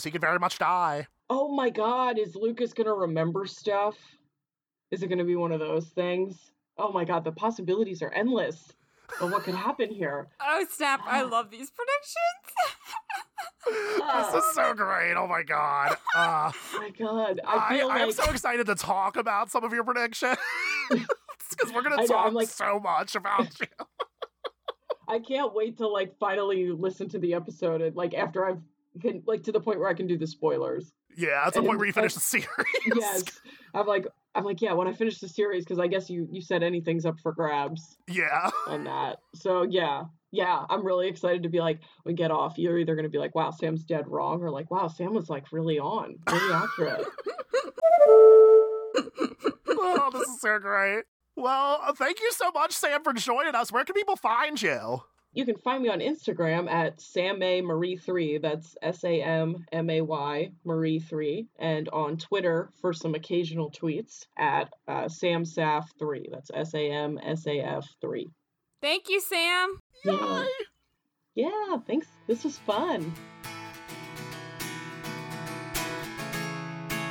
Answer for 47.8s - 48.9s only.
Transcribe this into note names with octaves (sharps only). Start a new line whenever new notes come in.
E5
F5
D5
A4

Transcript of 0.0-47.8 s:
He could very much die. Oh my God, is Lucas gonna remember stuff? Is it gonna be one of those things? Oh my God, the possibilities are endless But what could happen here. Oh snap! I love these predictions. This is so great. Oh my god. Uh, Oh my God, I I, feel I'm so excited to talk about some of your predictions because we're gonna know, talk like- so much about you. I can't wait to like finally listen to the episode and like after I've can like to the point where I can do the spoilers. Yeah, that's the And- point where you finish the series. Yes, I'm like I'm like yeah when I finish the series because I guess you you said anything's up for grabs Yeah. on that. So yeah, yeah, I'm really excited to be like, we get off. You're either going to be like, wow, Sam's dead wrong, or like, wow, Sam was like really on, really accurate.